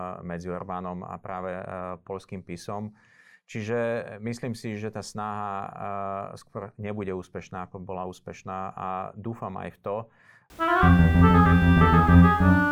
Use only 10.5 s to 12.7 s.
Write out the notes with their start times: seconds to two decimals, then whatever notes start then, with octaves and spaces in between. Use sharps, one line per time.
10.60 E4
10.68 F4
10.76 F#4
10.82 F2 G4
10.99 E2
11.14 F2
11.23 A4
11.30 F2
11.35 G#4
11.46 F2 G4
11.62 F2
11.77 E2
11.81 A4
11.92 E2 G#4
12.08 F2 G4
12.24 G#4
12.40 F#2 D4